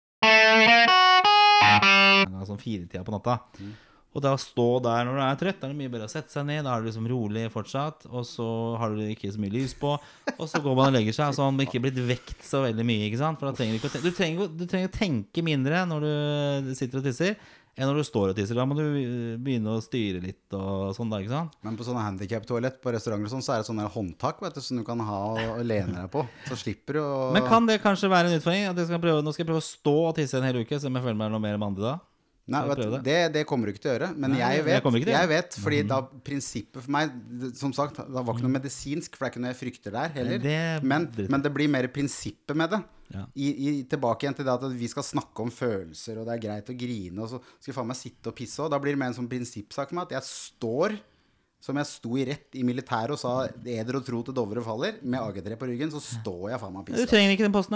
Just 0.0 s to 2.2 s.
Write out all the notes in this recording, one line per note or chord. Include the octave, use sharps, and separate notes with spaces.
A3
A#3
F#4
G#4
G#2
G3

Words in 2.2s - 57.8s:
gang sånn firetida på natta. Og da å stå der når du er trøtt, da er det mye bedre å sette seg ned. Da er du liksom rolig fortsatt, og så har du ikke så mye lys på. Og så går man og legger seg, så har man ikke blitt vekt så veldig mye. ikke sant? For da trenger du, ikke å tenke, du, trenger, du trenger å tenke mindre når du sitter og tisser, enn når du står og tisser. Da må du øh, begynne å styre litt og sånn, da, ikke sant? Men på sånne handikap-toalett på restauranter sånn, så er det sånne håndtak vet du, som du kan ha og, lene deg på. Så slipper du å Men kan det kanskje være en utfordring? At jeg skal prøve, nå skal jeg prøve å stå og tisse en hel uke, så jeg føler meg noe mer mandig da? Nei, vet, det? det, kommer du ikke til å gjøre. Men Nei, jeg jeg vet, jeg, jeg vet fordi da prinsippet for meg Som sagt, det var ikke noe medisinsk, for det er ikke noe jeg frykter der heller. Det- men, men det blir mer prinsippet med det. Ja. I, i, tilbake igjen til det at vi skal snakke om følelser, og det er greit å grine, og så skal vi faen meg sitte og pisse òg. Da blir det mer en sånn prinsippsak for meg at jeg står som jeg sto i rett i militæret og sa 'eder og tro til Dovre faller', med AG3 på ryggen, så står jeg faen meg og Du trenger ikke den posten